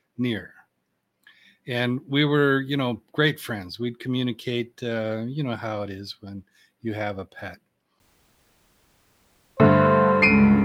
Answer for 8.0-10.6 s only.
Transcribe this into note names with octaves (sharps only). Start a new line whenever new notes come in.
G2 D3 A3 C5
C#2 C7 D7 D#7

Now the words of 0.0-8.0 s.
near. And we were, you know, great friends. We'd communicate, uh, you know, how it is when you have a pet.